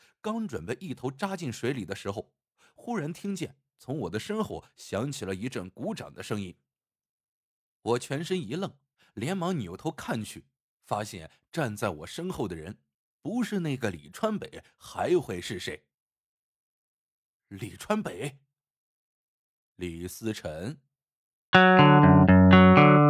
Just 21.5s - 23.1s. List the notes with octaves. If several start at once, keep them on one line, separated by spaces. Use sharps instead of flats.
F#3
D3
F#2
F#2
F#3
D3